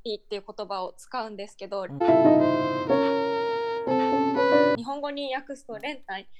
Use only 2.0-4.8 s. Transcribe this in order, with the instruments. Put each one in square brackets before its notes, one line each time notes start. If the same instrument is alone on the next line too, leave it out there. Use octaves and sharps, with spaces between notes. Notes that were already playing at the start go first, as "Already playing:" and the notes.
Already playing: [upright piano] F4 F5 [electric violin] A4
[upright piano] E4 E5
D#4 D#5
[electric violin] C5
[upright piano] C#4 C#5 [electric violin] A#4
[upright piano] C4 C5 [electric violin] A4
[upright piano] C#4 C#5
[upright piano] C#4 C#5 [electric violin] B4
[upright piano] D4 D5